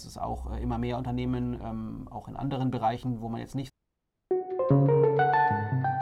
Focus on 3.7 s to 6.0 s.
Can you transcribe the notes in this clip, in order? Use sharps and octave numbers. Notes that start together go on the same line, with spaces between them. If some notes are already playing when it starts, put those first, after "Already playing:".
F#4
C5
C#3
A#4
A4
F#5
A5
G#2
C3
G5